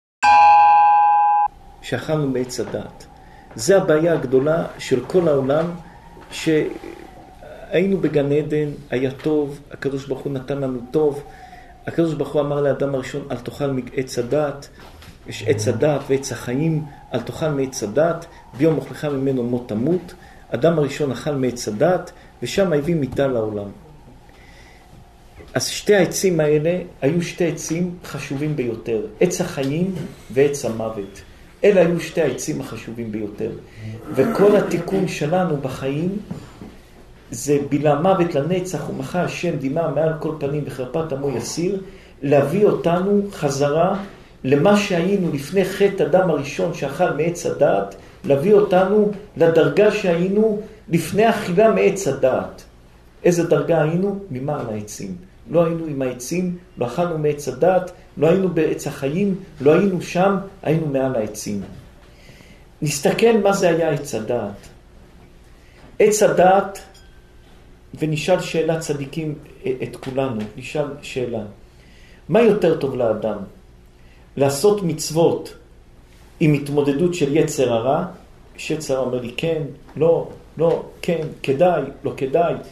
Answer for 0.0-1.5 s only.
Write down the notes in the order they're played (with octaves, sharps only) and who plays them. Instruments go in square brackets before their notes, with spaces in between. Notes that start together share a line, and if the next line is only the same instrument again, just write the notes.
[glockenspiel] G#5 B5 G6 E7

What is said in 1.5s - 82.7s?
שאכלנו מעץ הדעת. זה הבעיה הגדולה של כל העולם, שהיינו בגן עדן, היה טוב, הקדוש ברוך הוא נתן לנו טוב. הקדוש ברוך הוא אמר לאדם הראשון, אל תאכל מעץ הדעת. יש עץ הדעת ועץ החיים, אל תאכל מעץ הדעת, ביום אוכלך ממנו מות תמות. אדם הראשון אכל מעץ הדעת, ושם הביא מיתה לעולם. אז שתי העצים האלה היו שתי עצים חשובים ביותר, עץ החיים ועץ המוות. אלה היו שתי העצים החשובים ביותר. וכל התיקון שלנו בחיים זה בילה מוות לנצח ומחה השם דמעה מעל כל פנים וחרפת עמו יסיר, להביא אותנו חזרה למה שהיינו לפני חטא אדם הראשון שאכל מעץ הדעת, להביא אותנו לדרגה שהיינו לפני אכילה מעץ הדעת. איזה דרגה היינו? ממעל העצים. לא היינו עם העצים, לא אכלנו מעץ הדעת, לא היינו בעץ החיים, לא היינו שם, היינו מעל העצים. נסתכל מה זה היה עץ הדעת. עץ הדעת, ונשאל שאלה צדיקים את כולנו, נשאל שאלה, מה יותר טוב לאדם? לעשות מצוות עם התמודדות של יצר הרע, שיצר אומר לי כן, לא, לא, כן, כדאי, לא כדאי,